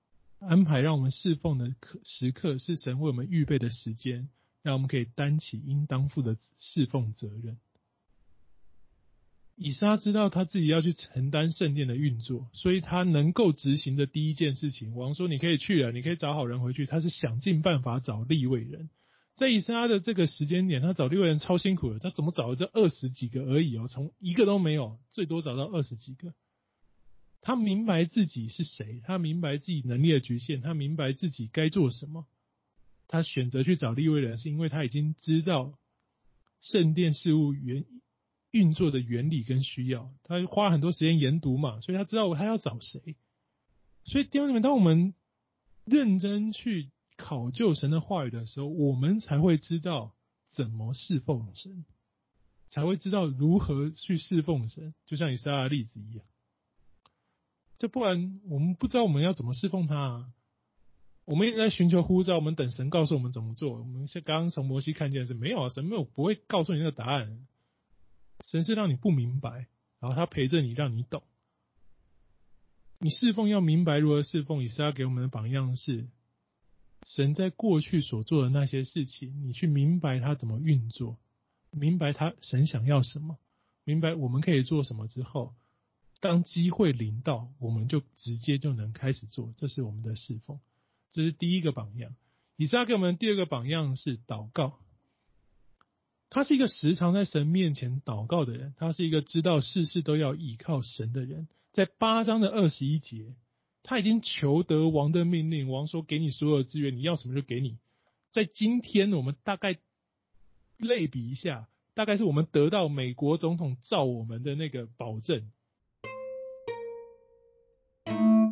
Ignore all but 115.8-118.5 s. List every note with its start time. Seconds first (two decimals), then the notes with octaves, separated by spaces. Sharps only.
116.04 C5
116.68 A#4
118.07 A3 D#4 E4